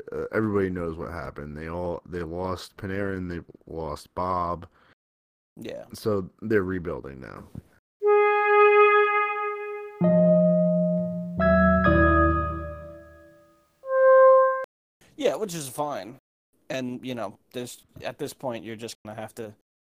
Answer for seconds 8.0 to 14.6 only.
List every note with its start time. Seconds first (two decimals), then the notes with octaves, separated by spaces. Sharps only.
8.01 G#4
10.01 F3 D#5
11.37 D#2 F#3 E5 E6 G#6
11.84 D#2 E4 D5 D#6 G#6
13.86 C5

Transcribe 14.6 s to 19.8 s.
Yeah, which is fine. And, you know, this at this point you're just gonna have to